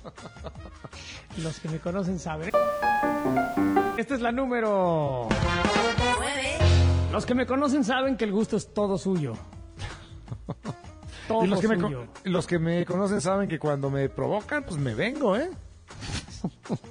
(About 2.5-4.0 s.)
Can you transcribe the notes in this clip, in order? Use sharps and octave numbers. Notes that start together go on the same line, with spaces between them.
D5
G#5
D4
C3
F5
G2
G4